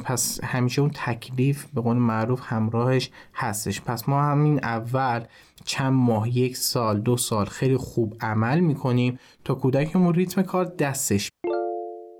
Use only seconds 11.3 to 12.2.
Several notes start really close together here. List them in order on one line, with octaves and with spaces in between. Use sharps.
F4 A4 D5 F5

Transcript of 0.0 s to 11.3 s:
پس همیشه اون تکلیف به قول معروف همراهش هستش. پس ما همین اول چند ماه یک سال دو سال خیلی خوب عمل می‌کنیم تا کودکمون ریتم کار دستش